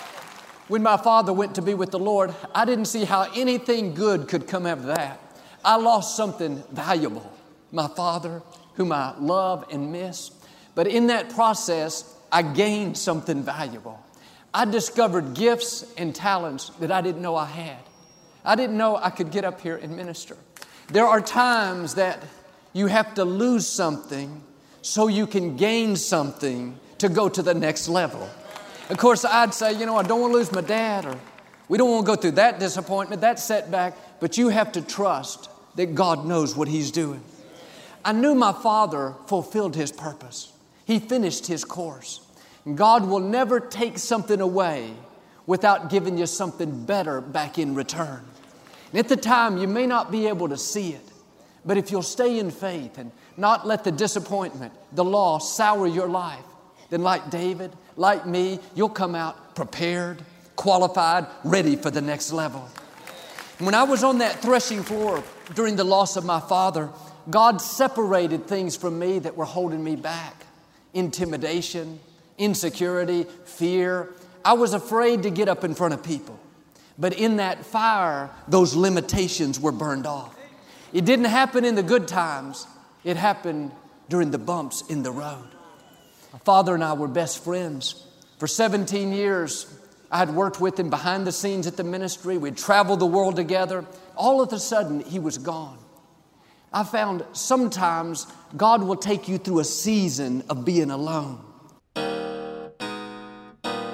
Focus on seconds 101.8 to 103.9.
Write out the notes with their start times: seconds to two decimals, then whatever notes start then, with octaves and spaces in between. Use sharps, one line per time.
101.96 D#2 D#3 G3 C#4
102.80 B2 G#3 D#4
103.64 A#2 G3 B3 D#4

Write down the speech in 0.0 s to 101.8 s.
When my father went to be with the Lord, I didn't see how anything good could come out of that. I lost something valuable. My father, whom I love and miss. But in that process, I gained something valuable. I discovered gifts and talents that I didn't know I had. I didn't know I could get up here and minister. There are times that you have to lose something so you can gain something to go to the next level. Of course, I'd say, you know, I don't want to lose my dad, or we don't want to go through that disappointment, that setback, but you have to trust that God knows what He's doing. I knew my father fulfilled his purpose, he finished his course. God will never take something away without giving you something better back in return. And at the time, you may not be able to see it, but if you'll stay in faith and not let the disappointment, the loss sour your life, then like David, like me, you'll come out prepared, qualified, ready for the next level. When I was on that threshing floor during the loss of my father, God separated things from me that were holding me back intimidation, insecurity, fear. I was afraid to get up in front of people. But in that fire, those limitations were burned off. It didn't happen in the good times, it happened during the bumps in the road. My father and I were best friends. For 17 years, I had worked with him behind the scenes at the ministry. We'd traveled the world together. All of a sudden, he was gone. I found sometimes God will take you through a season of being alone.